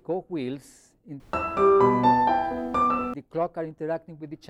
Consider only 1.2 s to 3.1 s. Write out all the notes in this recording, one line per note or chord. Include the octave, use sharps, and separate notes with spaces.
E4 E6
G3 D6
B2 B5
B3 A5
E4 G5
B3
B3 D6
E6
B3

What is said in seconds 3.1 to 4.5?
the clock are interacting with each